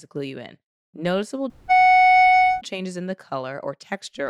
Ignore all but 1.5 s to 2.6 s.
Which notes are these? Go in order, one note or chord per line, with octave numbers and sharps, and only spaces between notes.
F#5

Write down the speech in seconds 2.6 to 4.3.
changes in the color or texture,